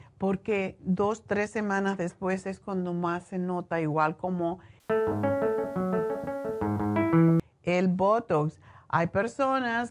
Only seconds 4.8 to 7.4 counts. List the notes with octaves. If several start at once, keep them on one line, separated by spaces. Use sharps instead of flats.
A3
G#2
C#4
A3
C#4
F#3
A3
C#4
C#4
A3
G#2
G#2
E4
E3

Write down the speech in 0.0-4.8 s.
porque dos, tres semanas después es cuando más se nota, igual como